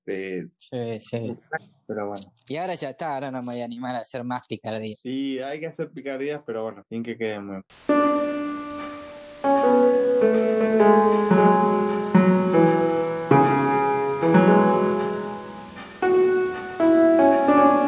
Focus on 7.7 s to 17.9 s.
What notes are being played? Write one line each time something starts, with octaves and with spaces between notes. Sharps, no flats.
D4
C#4
B3
A3
A3
G#3
F#3
G#3
F#3
E3
C#3
E3
F#3
G#3
F#4
E4
C#4
D4
C#4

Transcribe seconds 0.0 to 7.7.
Te- Sí, sí. pero bueno. Y ahora ya está, ahora no me voy a animar a hacer más picardía. Sí, hay que hacer picardías, pero bueno, sin que quede muy.